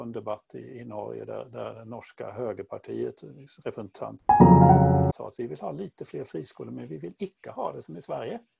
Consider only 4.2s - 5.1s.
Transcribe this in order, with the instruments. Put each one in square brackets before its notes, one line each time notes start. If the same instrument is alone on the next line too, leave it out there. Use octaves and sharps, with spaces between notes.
[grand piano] G#5
F2 C#3 F#3 A#5
F5
F#5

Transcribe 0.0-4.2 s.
en debatt i, i Norge där, där det norska högerpartiet representant